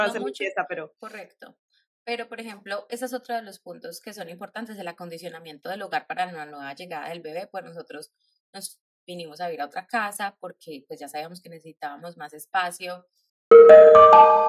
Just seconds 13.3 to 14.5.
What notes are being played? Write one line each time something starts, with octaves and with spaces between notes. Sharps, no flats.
A#4
D#5
D6
A5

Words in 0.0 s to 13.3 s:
van a hacer mucho. limpieza, pero Correcto. Pero, por ejemplo, ese es otro de los puntos que son importantes, el acondicionamiento del hogar para la nueva llegada del bebé. Pues nosotros nos vinimos a vivir a otra casa porque pues ya sabíamos que necesitábamos más espacio